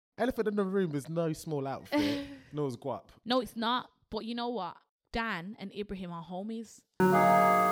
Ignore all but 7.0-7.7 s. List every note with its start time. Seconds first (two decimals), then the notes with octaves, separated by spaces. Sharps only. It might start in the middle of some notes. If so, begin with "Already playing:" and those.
Already playing: F#3
7.12 A#3 D#4 G#4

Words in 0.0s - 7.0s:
Elephant in the room is no small outfit, no, it's Guap. No, it's not. But you know what? Dan and Ibrahim are homies,